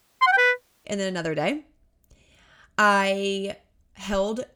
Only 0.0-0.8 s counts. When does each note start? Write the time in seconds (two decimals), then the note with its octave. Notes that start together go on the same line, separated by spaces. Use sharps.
0.21 C6
0.27 F#5
0.32 G5
0.38 B4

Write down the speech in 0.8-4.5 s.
and then another day. I held